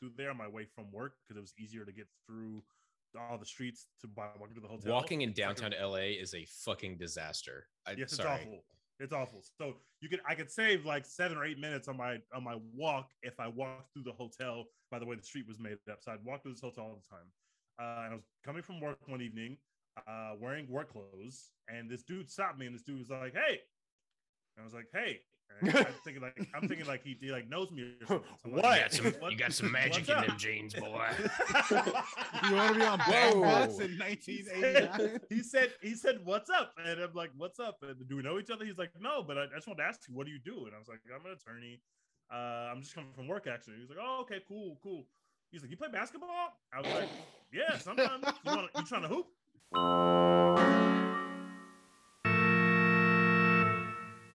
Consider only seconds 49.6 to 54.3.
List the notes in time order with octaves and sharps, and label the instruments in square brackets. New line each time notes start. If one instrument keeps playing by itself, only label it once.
[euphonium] F2 [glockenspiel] C6 E6 F#7
[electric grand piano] F#3 A3 C#4 [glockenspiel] D6 D#6 A#6
[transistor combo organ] A2 F3 A#4 E5 C#6 E6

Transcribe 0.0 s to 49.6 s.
through there on my way from work because it was easier to get through all the streets to by walking to the hotel. Walking in It's like downtown LA is a fucking disaster. I, yes, it's sorry. awful. It's awful. So you could I could save like seven or eight minutes on my on my walk if I walked through the hotel. By the way, the street was made up, so I'd walk through this hotel all the time. Uh, and I was coming from work one evening, uh, wearing work clothes, and this dude stopped me, and this dude was like, "Hey," and I was like, "Hey." I'm thinking like I'm thinking like he, he like knows me or something. So I'm like, What? You got some, What- you got some magic in them jeans, boy. You want to be on Whoa. Backbox in he 1989? he said, he said, "What's up?" And I'm like, "What's up?" And do we know each other? He's like, "No, but I, I just want to ask you, what do you do?" And I was like, "I'm an attorney. Uh, I'm just coming from work, actually." He's like, "Oh, okay, cool, cool." He's like, "You play basketball?" I was like, "Yeah, sometimes." You, want you trying to hoop?